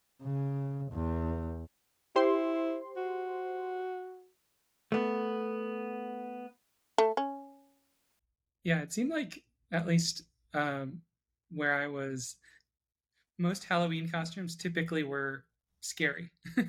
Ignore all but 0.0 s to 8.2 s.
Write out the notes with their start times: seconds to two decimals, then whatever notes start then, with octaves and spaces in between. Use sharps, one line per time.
0.23 C#3
0.92 E2
2.16 E4 G4 C5 C6
2.97 F#4
4.92 A3 B3
6.98 A3
7.17 C#4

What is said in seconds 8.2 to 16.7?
yeah. It seemed like at least um, where I was, most Halloween costumes typically were scary.